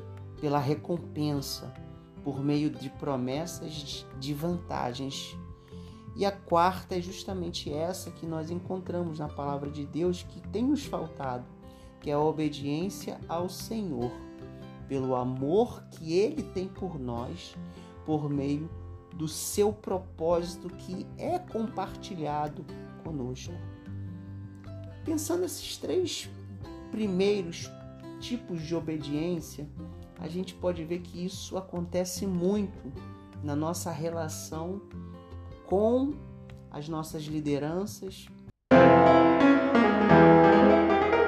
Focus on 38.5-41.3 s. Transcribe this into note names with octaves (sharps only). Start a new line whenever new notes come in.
F2 C3 E3 C4
E4
C#4
A#3
G#3
G#3
E2 E3 G3
G3
G#3
C4
E4
G4
G#4
A#4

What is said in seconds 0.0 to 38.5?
pela recompensa, por meio de promessas de vantagens. E a quarta é justamente essa que nós encontramos na palavra de Deus que tem nos faltado, que é a obediência ao Senhor, pelo amor que ele tem por nós, por meio do seu propósito que é compartilhado conosco. Pensando nesses três primeiros tipos de obediência, a gente pode ver que isso acontece muito na nossa relação com as nossas lideranças,